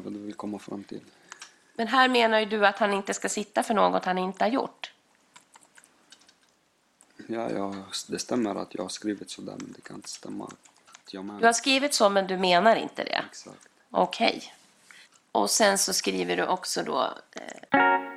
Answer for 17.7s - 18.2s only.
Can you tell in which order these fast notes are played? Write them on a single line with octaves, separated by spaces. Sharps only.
C#4 F#4 A#4